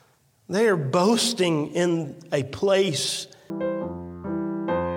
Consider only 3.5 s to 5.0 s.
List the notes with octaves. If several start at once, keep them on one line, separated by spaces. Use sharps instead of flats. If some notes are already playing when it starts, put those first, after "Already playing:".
Already playing: E3 G3
C5
F2
E3 G3
F2 C5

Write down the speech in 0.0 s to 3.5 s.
They are boasting in a place